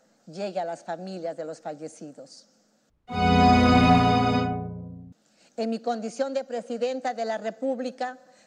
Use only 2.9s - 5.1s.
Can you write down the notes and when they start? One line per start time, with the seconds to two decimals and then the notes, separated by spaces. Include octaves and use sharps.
3.13 A#1 F2 G#3 B3 F#5 D#6